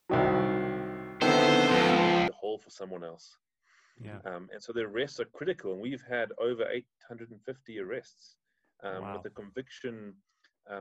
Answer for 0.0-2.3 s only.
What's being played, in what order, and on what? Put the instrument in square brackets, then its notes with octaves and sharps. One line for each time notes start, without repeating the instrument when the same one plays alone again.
[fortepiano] C2 D#3 F#3
[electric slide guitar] D3 C4 [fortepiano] D#3 E4 [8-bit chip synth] B3 A4 [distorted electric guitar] C5
[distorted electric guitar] C#2 [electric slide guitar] F3